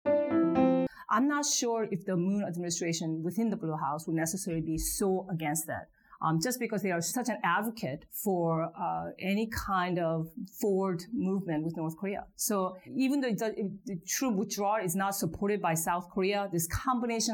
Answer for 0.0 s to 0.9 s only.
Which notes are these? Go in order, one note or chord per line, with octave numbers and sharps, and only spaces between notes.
D4 E4
C4
E4
F3
C4
F3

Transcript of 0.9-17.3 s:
I'm not sure if the Moon administration within the Blue House would necessarily be so against that um, just because they are such an advocate for uh, any kind of forward movement with North Korea. So even though the, the true withdrawal is not supported by South Korea, this combination